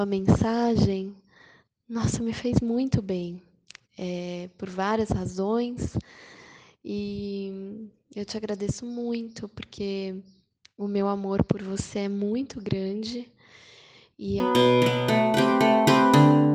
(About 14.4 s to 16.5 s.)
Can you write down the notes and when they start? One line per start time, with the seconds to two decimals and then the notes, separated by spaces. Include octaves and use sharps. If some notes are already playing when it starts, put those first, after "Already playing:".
Already playing: F#3 B3
14.55 B2
14.82 F#3 B3
15.08 A3
15.34 C4 G4 B4
15.61 A3
15.87 C4 G4 B4
16.14 D3